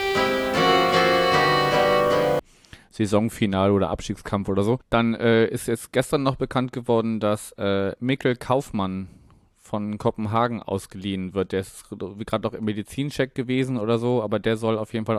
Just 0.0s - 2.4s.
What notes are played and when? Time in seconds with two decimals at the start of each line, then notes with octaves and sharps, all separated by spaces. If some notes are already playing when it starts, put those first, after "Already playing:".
Already playing: G4
0.15 G#3 C4 E4
0.54 F3 A#3 C#4 F4 F#4 A4
0.92 F3 A#3 C#4 F4 F#4 A4
1.32 D3 G3 B3 D#4 G4
1.71 D3 G3 B3 D#4 G4
2.10 D3 F3 G#3 B3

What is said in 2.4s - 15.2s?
Saisonfinale oder Abstiegskampf oder so. Dann äh, ist jetzt gestern noch bekannt geworden, dass äh, Mikkel Kaufmann von Kopenhagen ausgeliehen wird. Der ist gerade noch im Medizincheck gewesen oder so, aber der soll auf jeden Fall